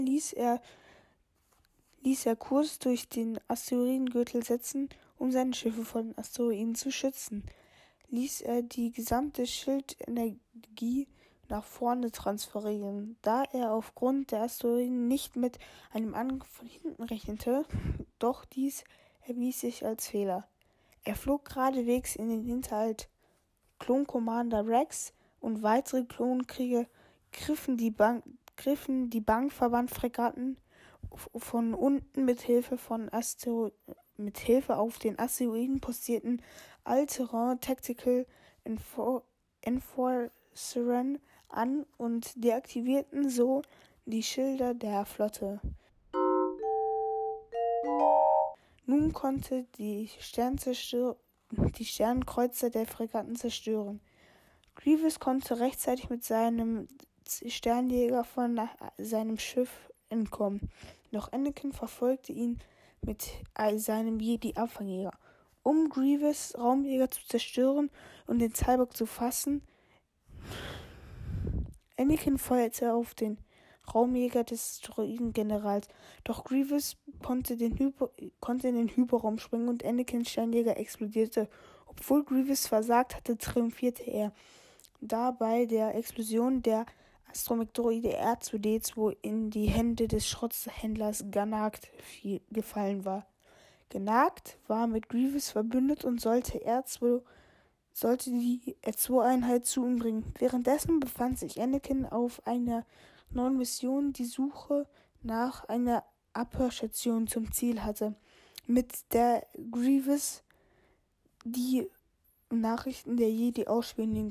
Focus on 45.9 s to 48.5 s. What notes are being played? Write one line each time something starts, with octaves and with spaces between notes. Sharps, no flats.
D#4 F#4 C5 A#5 C6 E6
A4 G5
A#4 F5
D4 B4 F5 G#5 B5
C#5 D#5 G5 A5 A#5